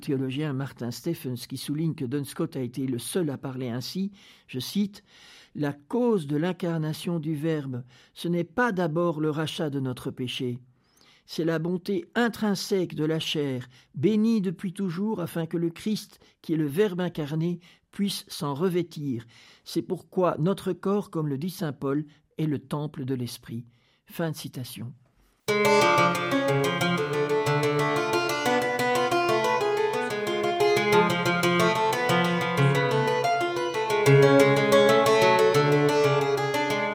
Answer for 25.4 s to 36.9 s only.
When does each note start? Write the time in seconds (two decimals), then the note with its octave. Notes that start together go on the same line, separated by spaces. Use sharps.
25.48 G#3
25.65 D4
25.81 F3
25.98 F3
26.15 F3
26.31 C#4
26.48 C#3
26.64 F3
26.81 F3
26.98 D3
27.13 A3
27.30 A3
27.46 D3
27.63 D3
27.79 A3
27.96 F4
28.13 F4
28.29 D4
28.46 B3
28.62 B3
28.79 B3
28.95 F4
29.11 F4
29.29 A3
29.44 B4
29.61 G#4
29.77 A3
29.93 B3
30.10 G#3
30.27 F4
30.44 F4
30.60 G#4
30.77 G#3
30.92 F3
31.10 F3
31.26 F3
31.43 F3
31.60 A3
31.75 A3
31.93 B3
32.09 F3
32.24 B3
32.41 F3
32.57 C#3
32.75 B3
32.91 A3
33.07 B4
33.24 F5
33.41 F4
33.56 B4
33.74 A3
33.90 G#3
34.06 C#3
34.22 C#4
34.40 G#3
34.57 G#3
34.72 C#4
34.89 A3
35.06 A3
35.22 F#3
35.39 A3
35.54 D3
35.72 A3
35.89 D4
36.04 C#3
36.21 G#4
36.37 G#4
36.54 D4
36.70 G#3